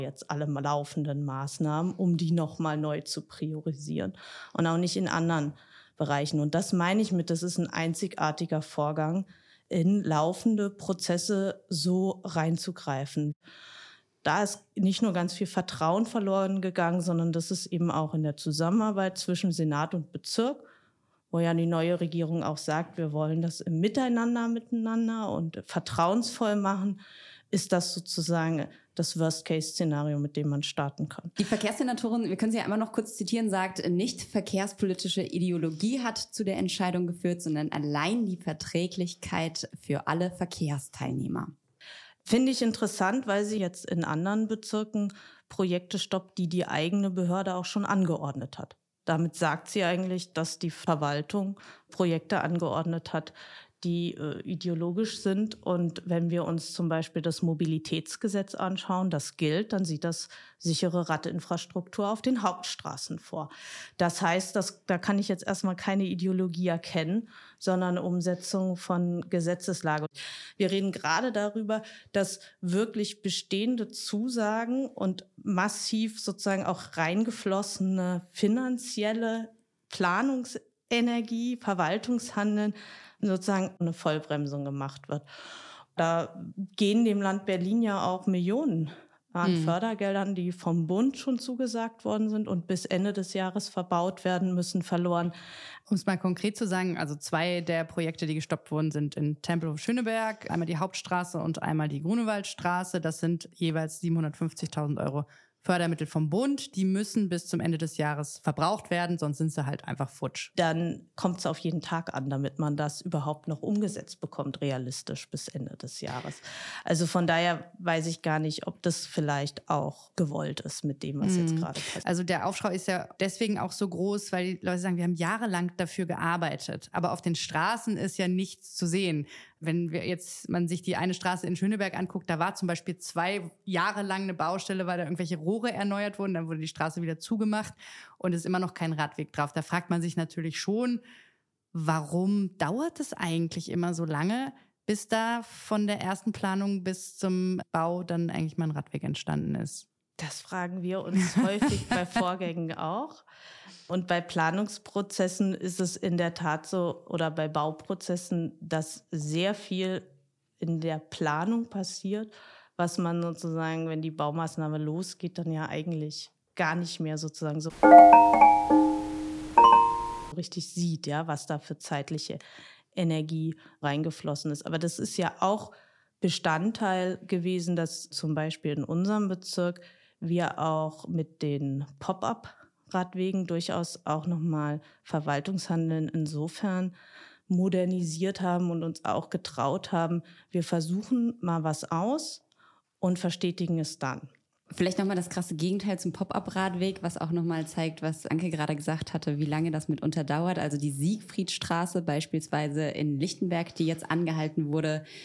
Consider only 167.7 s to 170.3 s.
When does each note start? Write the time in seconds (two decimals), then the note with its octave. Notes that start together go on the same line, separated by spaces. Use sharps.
167.83 D#4 G#4 C5 G5
167.91 F5
167.98 G5
168.13 A#5
168.34 G5
168.41 G#5
168.70 D#4 G#4 C5
169.57 F4 A#4 A#5
169.64 C6
169.72 A#5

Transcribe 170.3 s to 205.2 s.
richtig sieht, ja, was da für zeitliche Energie reingeflossen ist. Aber das ist ja auch Bestandteil gewesen, dass zum Beispiel in unserem Bezirk wir auch mit den Pop-up Radwegen durchaus auch nochmal Verwaltungshandeln insofern modernisiert haben und uns auch getraut haben, wir versuchen mal was aus und verstetigen es dann. Vielleicht nochmal das krasse Gegenteil zum Pop-up-Radweg, was auch nochmal zeigt, was Anke gerade gesagt hatte, wie lange das mitunter dauert. Also die Siegfriedstraße beispielsweise in Lichtenberg, die jetzt angehalten wurde